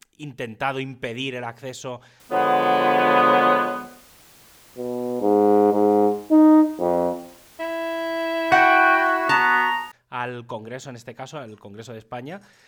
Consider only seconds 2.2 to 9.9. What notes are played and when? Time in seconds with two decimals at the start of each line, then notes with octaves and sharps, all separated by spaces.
2.32 D3 F3 F#3 G#3 B3
4.78 B2
5.21 G#2
5.73 G#2
6.31 D#4
6.80 F2
7.60 E4
8.52 F#4 F#5 G5
9.29 B3 A5 A#5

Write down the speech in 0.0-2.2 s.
intentado impedir el acceso